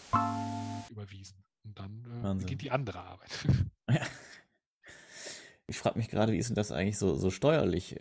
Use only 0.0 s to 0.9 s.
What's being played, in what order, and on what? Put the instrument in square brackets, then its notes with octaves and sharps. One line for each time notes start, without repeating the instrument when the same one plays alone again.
[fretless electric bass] G#2 A#3 C#4 [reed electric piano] F5 A5 [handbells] C6 C#6 E6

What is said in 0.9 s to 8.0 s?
überwiesen. Und dann äh, beginnt die andere Arbeit. Ja. Ich frage mich gerade, wie ist denn das eigentlich so, so steuerlich?